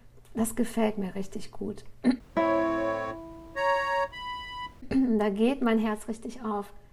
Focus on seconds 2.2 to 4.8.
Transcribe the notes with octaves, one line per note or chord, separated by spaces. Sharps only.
A2 C4 E4 C#5
C#5 A#5
B5